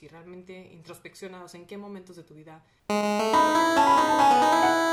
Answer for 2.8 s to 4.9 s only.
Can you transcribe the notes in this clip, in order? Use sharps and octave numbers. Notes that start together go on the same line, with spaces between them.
G#3
G#3
A3
D#4 B5
E4
C#4 A5
B5
D#4 B5
A5
C#4 G#5
B3
D#4
E4
F#5